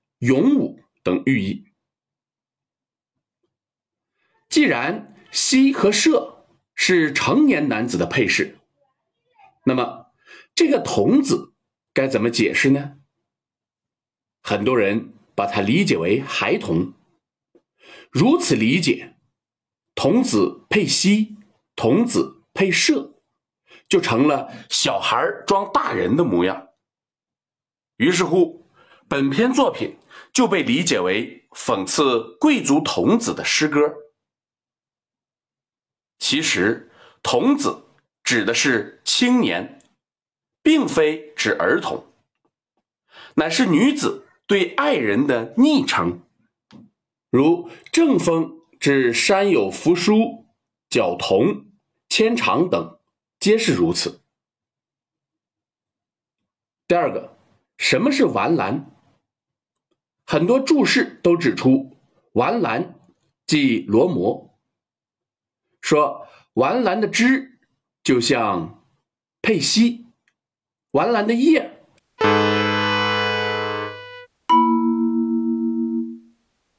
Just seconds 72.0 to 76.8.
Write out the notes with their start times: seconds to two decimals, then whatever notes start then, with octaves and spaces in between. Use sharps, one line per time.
72.21 G#2 A4 B4
74.49 A#3 E4 B5